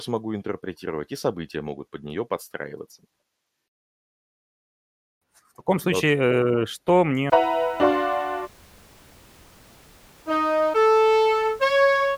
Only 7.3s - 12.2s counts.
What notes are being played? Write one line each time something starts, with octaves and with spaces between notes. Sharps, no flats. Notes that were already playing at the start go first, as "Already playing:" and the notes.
E4 B4 E5 F#5 A#5
D4 F#4 D5 F5 C6
D#4
A4
C#5